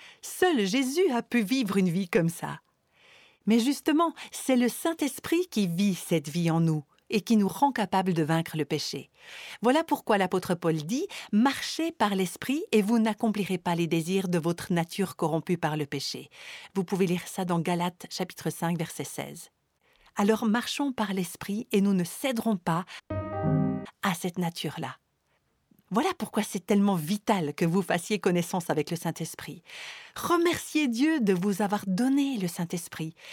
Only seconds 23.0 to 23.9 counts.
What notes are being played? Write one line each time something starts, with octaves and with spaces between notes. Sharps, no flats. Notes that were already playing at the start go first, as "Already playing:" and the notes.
G2 D#4
G4
D#3 G3 C4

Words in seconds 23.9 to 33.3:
à cette nature-là. Voilà pourquoi c'est tellement vital que vous fassiez connaissance avec le Saint-Esprit. Remerciez Dieu de vous avoir donné le Saint-Esprit.